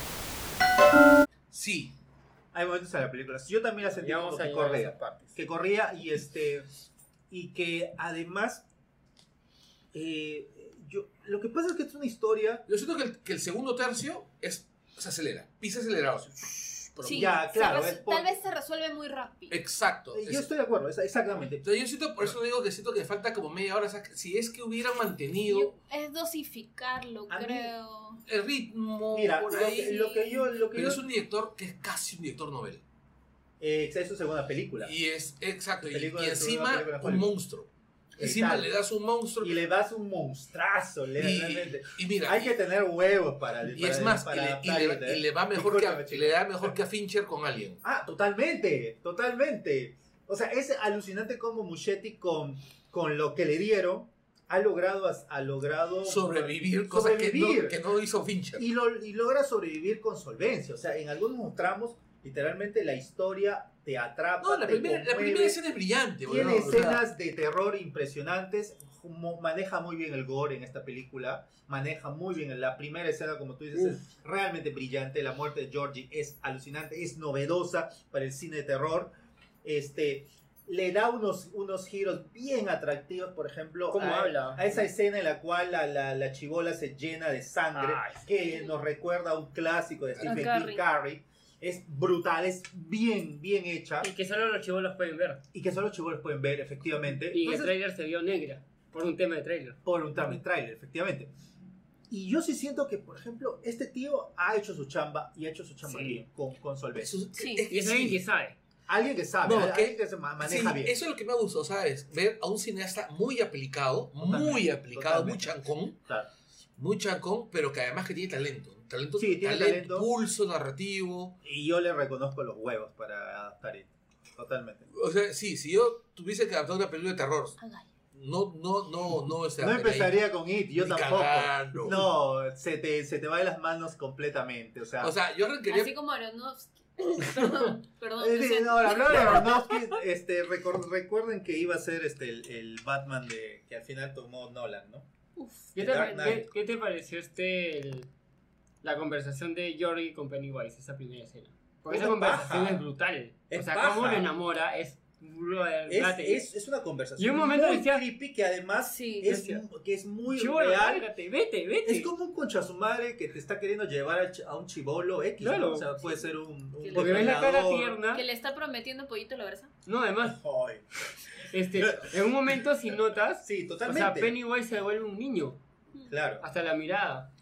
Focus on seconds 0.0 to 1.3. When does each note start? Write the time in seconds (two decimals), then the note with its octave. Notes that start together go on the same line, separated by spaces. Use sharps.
0.60 F#5 F#6 B6
0.78 C5 D5 E5 F#5
0.93 C#4 D4 F6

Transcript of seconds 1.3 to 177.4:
Sí. Hay momentos en la película. Yo también la sentí como que corría. Que corría y este. Y que además. eh, yo, lo que pasa es que es una historia. Yo siento que el, que el segundo tercio es, se acelera. Pisa acelerado. así. Sí, Ya, claro, res- es por- Tal vez se resuelve muy rápido. Exacto. eh, Es- Yo estoy de acuerdo, exactamente. Entonces yo siento, por eso digo que siento que falta como media hora. o sea, que si es que hubieran mantenido Yo- es dosificarlo, A mí- creo. el ritmo Mira, por lo ahí. que, lo que yo. Lo que Pero yo es un director que es casi un director novel. eh, esa es su segunda película. Y es, exacto, y, y encima un monstruo. Encima le das un monstruo. Y le das un monstruazo, y- realmente. y mira, Hay que tener huevos para. y es más, y le, y le- y le va mejor que a, le da mejor que a Fincher con Alien. Ah, totalmente, totalmente. O sea, es alucinante como Muschetti con, con lo que le dieron ha logrado, ha logrado Sobrevivir, cosas que no, que no hizo Fincher. y, lo- y logra sobrevivir con solvencia. O sea, en algunos tramos, literalmente la historia te atrapa. No, la te primera, la conmueve, primera escena es brillante, Tiene weón, o sea, escenas de terror impresionantes. Maneja muy bien el gore en esta película. Maneja muy bien. La primera escena, como tú dices, es realmente brillante. La muerte de Georgie es alucinante, es novedosa para el cine de terror. Este. Le da unos, unos giros bien atractivos, por ejemplo, ¿Cómo a, habla? a esa escena en la cual la, la, la chivola se llena de sangre, Ay, que nos recuerda a un clásico de Stephen King, Carrie. Es brutal, es bien, bien hecha Y que solo los chivolos pueden ver. y que solo los chivolos pueden ver, efectivamente. Y el trailer se vio negra. Por un tema de trailer. por un trailer, trailer, efectivamente. Y yo sí siento que, por ejemplo, este tío ha hecho su chamba y ha hecho su chamba Sí. bien, con, con solvencia. Sí. Y es sí. alguien que sabe. Alguien que sabe, No, alguien que- que se ma- maneja Sí, bien. Eso es lo que me gustó, ¿sabes? Ver a un cineasta muy aplicado, muy Totalmente, aplicado, muy chancón, Claro. muy chancón, pero que además que tiene talento. Talento, Sí, tiene talento. pulso narrativo. Y yo le reconozco los huevos para adaptar esto. Totalmente. O sea, sí, si yo tuviese que adaptar una película de terror, no, no, no, no, No empezaría con It, yo tampoco. cagando. No, se te, se te va de las manos completamente. O sea, O sea, yo requería. Así como Aronofsky. Perdón, perdón. Eh, sí, no, hablando de Aronofsky, este, recuerden que iba a ser este, el, el Batman de, que al final tomó Nolan, ¿no? Uf. ¿Qué te, qué, qué te pareció este el- la conversación de Jory con Pennywise, esa primera escena? Porque Es esa conversación paja. es brutal. Es o sea, paja. cómo lo enamora es brother, Es, es, es una conversación Y un momento muy decía- creepy que además Sí. es, que es muy Chibolo, real. lárgate, vete, vete. Es como un concha su madre que te está queriendo llevar a un chivolo X, Claro. ¿no? O sea, puede ser un, un Que le- Porque ves la cara tierna. Que le está prometiendo pollito la versa. No, además, Ay, este, en un momento si notas, Sí, o totalmente. sea, Pennywise se vuelve un niño, Claro, hasta la mirada.